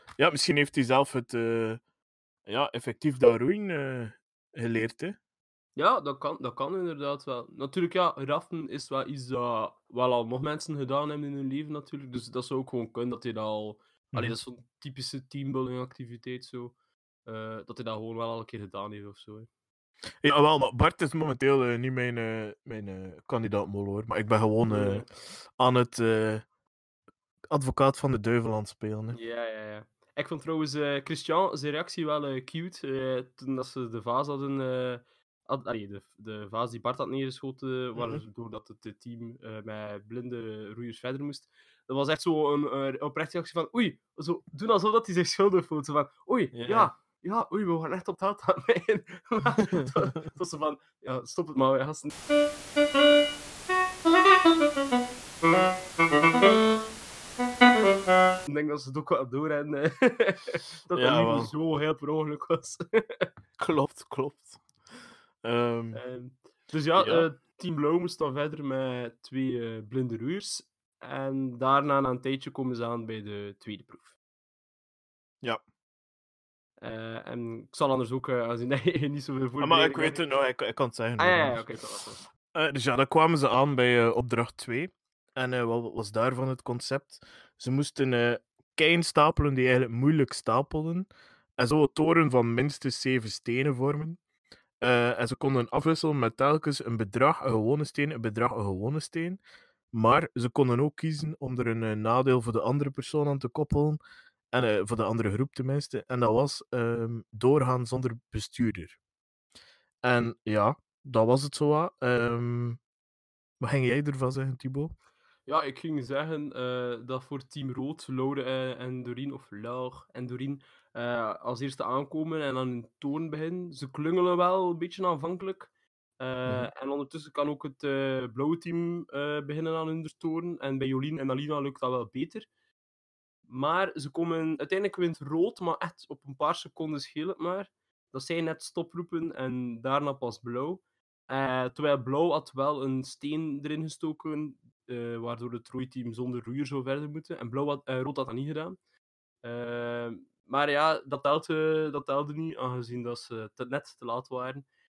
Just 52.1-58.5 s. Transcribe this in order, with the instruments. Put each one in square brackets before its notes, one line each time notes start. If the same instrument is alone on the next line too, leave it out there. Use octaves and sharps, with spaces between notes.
[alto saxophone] D4
D4
C#4
D4
F#4
E4
F#4
G4
F#4
E4
D4
C#4
B3
E3
F#3
E3
D3
E3
B3
G3
A3
B3
B3
A3
G3
F#3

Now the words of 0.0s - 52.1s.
Ja, misschien heeft hij zelf het uh, ja, effectief dat roeien geleerd. Hè? Ja, dat kan, dat kan inderdaad wel. Natuurlijk, ja, raffen is wel iets dat wel al nog mensen gedaan hebben in hun leven, natuurlijk. Dus dat zou ook gewoon kunnen dat hij dat al. Mm -hmm. Allee, dat is zo'n typische teambuilding activiteit zo. dat hij dat gewoon wel al een keer gedaan heeft of zo. Hè. Ja, wel, maar Bart is momenteel uh, niet mijn, uh, mijn kandidaat mol hoor. Maar ik ben gewoon aan het advocaat van de duivel aan het spelen. Hè. Ja, ja, ja. Ik vond trouwens Christian zijn reactie wel cute. Toen dat ze de vaas hadden. Allee, de, de vaas die Bart had neergeschoten, waardoor dat het team met blinde roeiers verder moest. Dat was echt zo een, oprechte reactie van: oei, zo, doen alsof dat hij zich schuldig voelt. Zo van: oei, ja, ja, ja oei, we gaan echt op het aan mij. Het was zo van: ja, stop het maar, gasten.